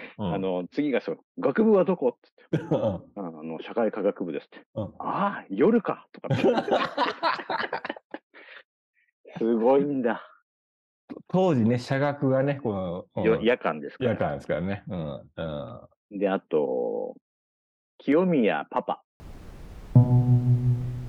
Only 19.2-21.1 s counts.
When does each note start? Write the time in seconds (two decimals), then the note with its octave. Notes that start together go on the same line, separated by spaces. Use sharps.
19.96 B2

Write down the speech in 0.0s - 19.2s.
うんあ、の、次がそう、学部はどこ？って言ってうんああの、社会科学部ですって。うんああ、夜かとかって。すごいんだ。当時ね、社学がね、この、ようん夜間ですから。夜間ですからね。うん。うん。で、あと、清宮パパ、